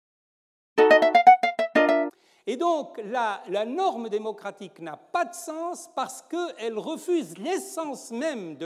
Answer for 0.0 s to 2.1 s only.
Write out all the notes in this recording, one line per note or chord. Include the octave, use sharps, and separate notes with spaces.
D#4 F#4 A4 D#5
D#5
E5
F5
F#5
F5
E5
D4 F4 A#4 D#5
E5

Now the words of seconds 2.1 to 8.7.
et donc la, norme démocratique n'a pas de sens parce qu'elle refuse l'essence même de